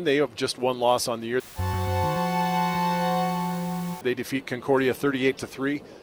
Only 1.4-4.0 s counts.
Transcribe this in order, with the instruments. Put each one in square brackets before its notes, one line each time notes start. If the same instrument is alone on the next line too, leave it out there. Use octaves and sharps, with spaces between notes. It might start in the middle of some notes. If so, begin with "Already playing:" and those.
[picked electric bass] F#2 [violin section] F#4 C5 F#5 A5
[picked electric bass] F#2
F#2
D#3
F3
F3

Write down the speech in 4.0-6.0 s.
They defeat Concordia 38 to 3.